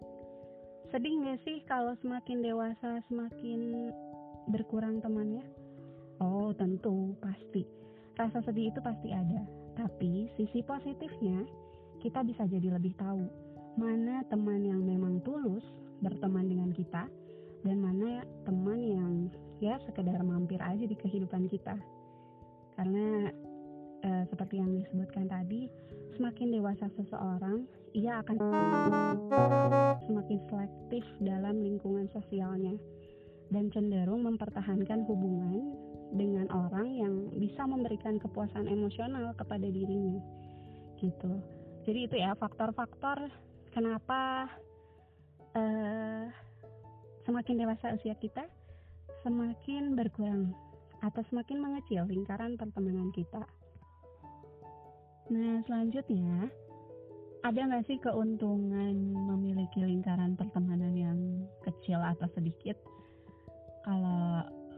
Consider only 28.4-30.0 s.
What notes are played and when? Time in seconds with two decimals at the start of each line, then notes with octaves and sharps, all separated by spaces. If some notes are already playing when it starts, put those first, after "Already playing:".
Already playing: G#3
28.52 D#4
28.59 E3
28.72 D4
28.85 G#3
28.91 D4
29.12 G#3
29.31 C#4
29.37 B2
29.50 C#4
29.64 B2
29.71 C#4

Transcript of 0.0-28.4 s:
Sedih gak sih kalau semakin dewasa semakin berkurang temannya? Oh tentu pasti. Rasa sedih itu pasti ada tapi sisi positifnya, kita bisa jadi lebih tahu mana teman yang memang tulus berteman dengan kita dan mana teman yang ya sekedar mampir aja di kehidupan kita. Karena e, seperti yang disebutkan tadi, semakin dewasa seseorang, ia akan